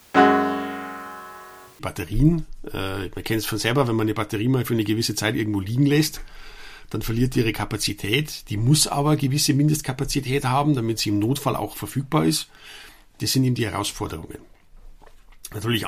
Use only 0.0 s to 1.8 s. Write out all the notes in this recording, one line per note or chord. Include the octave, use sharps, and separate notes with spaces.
F#2 G#3 F#4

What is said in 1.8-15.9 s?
Batterien. Äh, man kennt es von selber, wenn man eine Batterie mal für eine gewisse Zeit irgendwo liegen lässt, dann verliert ihre Kapazität. Die muss aber gewisse Mindestkapazität haben, damit sie im Notfall auch verfügbar ist. Das sind eben die Herausforderungen. Natürlich